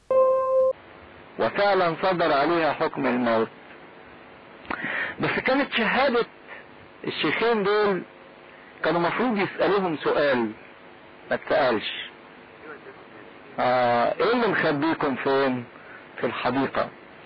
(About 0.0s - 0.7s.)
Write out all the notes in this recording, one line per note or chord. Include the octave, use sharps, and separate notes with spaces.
C5